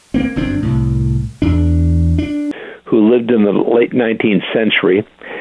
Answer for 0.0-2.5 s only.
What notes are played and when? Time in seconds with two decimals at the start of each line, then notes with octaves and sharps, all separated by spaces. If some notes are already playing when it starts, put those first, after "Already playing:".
0.14 A#3 C4
0.36 G1 F#2 C4 D4
0.62 C2 A2
1.42 E2 D4
2.18 D4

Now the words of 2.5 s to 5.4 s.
who lived in the late 19th century.